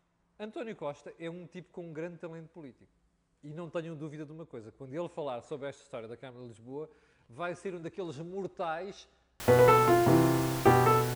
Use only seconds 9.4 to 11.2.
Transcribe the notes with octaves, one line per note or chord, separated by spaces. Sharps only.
B2 B4
B4
A4
F4
C3 E3
B2 G4
A4